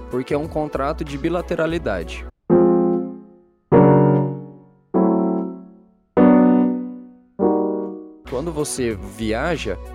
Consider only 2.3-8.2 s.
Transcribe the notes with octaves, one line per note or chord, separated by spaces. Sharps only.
F3 G#3 C4
C#3 F#3 A#3 D4
F#3 A3 C4 E4
F#3 B3 D4
G3 A#3 D#4 F#4